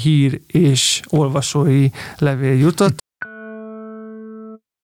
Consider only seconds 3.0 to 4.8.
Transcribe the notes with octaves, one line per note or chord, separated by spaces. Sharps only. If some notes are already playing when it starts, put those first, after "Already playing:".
A3 F#6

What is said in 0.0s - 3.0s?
hír és olvasói levél jutott.